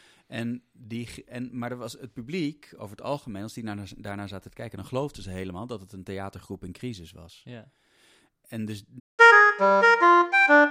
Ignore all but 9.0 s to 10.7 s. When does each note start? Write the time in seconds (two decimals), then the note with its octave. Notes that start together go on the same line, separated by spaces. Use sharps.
9.20 A#4
9.32 G#4
9.60 G3
9.82 A#4
10.02 F4
10.33 G5
10.49 D4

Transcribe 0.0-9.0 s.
en die, en, maar er was het publiek, over het algemeen, als die naar, daarna zaten te kijken, dan geloofden ze helemaal dat het een theatergroep in crisis was. Ja. En dus,